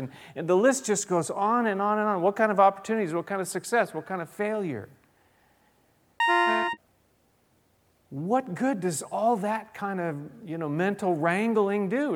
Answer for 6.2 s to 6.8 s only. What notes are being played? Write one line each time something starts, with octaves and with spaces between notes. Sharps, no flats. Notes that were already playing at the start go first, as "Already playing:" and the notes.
Already playing: A#5
F4
A3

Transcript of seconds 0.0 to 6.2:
And, and the list just goes on and on and on. What kind of opportunities? What kind of success? What kind of failure?